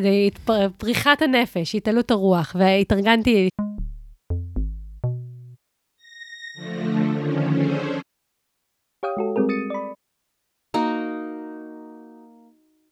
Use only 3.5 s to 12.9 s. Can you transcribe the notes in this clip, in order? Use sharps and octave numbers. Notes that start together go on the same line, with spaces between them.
G#3
D1
F2
G#1
B2
A#6
D3 F3 A3
D3 D#3 F3 C#4
C#4 D4 G#4 A4 C5
G4 C#5 F5 G5 D#6
G#3 F#4 A4
G3 G#3 C4 G#4 A#4
D#6 A6 C#7 D#7
D5 B5
A#3 D#4 F#4